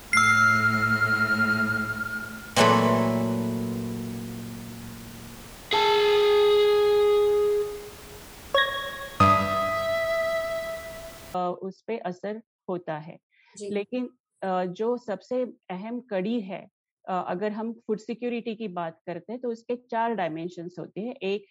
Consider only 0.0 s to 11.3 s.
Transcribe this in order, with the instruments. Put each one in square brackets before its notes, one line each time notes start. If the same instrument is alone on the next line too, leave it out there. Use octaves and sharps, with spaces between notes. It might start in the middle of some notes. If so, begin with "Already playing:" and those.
[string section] A2 [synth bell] E6 C7 [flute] F6
[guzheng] A#2 E3 F#3 A3 E4 A4
[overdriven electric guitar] G#4 A5
[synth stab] C#5 G#6 A#6
[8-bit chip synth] G2 [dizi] E5 [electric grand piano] D#6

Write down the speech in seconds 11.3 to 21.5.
उस पर असर होता है। लेकिन जो सबसे अहम कड़ी है अगर हम फ़ूड सिक्योरिटी की बात करते हैं तो उसके चार डायमेंशन होते हैं। एक